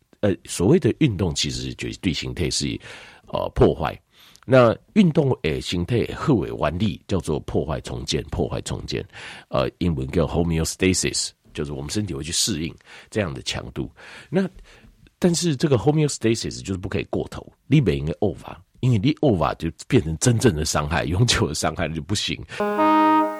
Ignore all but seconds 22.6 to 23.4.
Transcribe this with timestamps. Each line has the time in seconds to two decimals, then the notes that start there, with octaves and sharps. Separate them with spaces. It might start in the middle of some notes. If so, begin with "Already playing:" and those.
Already playing: G#3
22.78 D#4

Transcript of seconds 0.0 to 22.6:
呃，所谓的运动其实就是对形态是呃破坏。那运动诶形态互为完力，叫做破坏重建，破坏重建，呃，英文叫 homeostasis，就是我们身体会去适应 这样的强度。那 但是这个 homeostasis 就是不可以过头，你不应该 over，因为你 over 就变成真正的伤害，永久的伤害就不行。